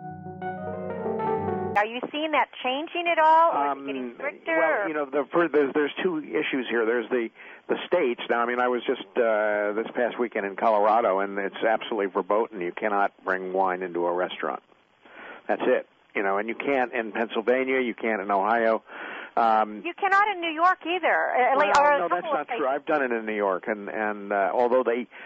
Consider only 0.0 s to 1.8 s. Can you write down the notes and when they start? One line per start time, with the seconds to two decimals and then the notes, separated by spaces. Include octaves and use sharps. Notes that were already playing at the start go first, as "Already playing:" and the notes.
Already playing: D#3 F#3 F#5
0.10 G2
0.26 F#3
0.42 F#3 F#5
0.57 G2 D#5
0.67 A#4
0.73 F#3 C5
0.89 A3 A#4
0.98 A4
1.05 A3 G4
1.19 D#3 A4
1.27 G4
1.37 G2
1.48 F#4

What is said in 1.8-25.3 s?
Are you seeing that changing at all, or is it getting stricter? Um, Well, you know, the, for, there's there's two issues here. There's the the states. Now, I mean, I was just uh, this past weekend in Colorado, and it's absolutely verboten. You cannot bring wine into a restaurant. That's it. You know, and you can't in Pennsylvania. You can't in Ohio. Um, you cannot in New York either. uh, like- well, a no, that's not places. true. I've done it in New York, and and uh, although they,